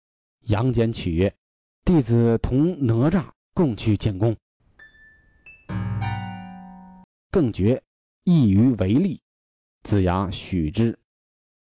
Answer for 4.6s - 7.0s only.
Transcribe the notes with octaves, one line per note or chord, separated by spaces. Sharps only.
A6
E7
B1 G#2 B2
F#5 G5 A#5 B5 A6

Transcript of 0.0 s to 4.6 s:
杨戬取曰：“弟子同哪吒共去建功，